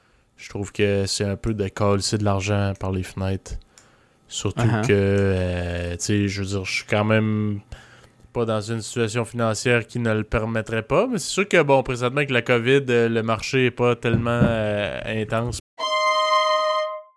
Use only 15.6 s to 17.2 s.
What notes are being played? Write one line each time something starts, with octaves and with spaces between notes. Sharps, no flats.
D#5 C6